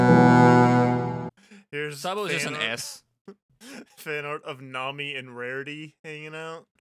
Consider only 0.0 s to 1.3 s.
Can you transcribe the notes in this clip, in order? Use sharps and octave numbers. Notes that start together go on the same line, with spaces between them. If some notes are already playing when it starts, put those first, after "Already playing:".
Already playing: B2 F#3
E3
F#3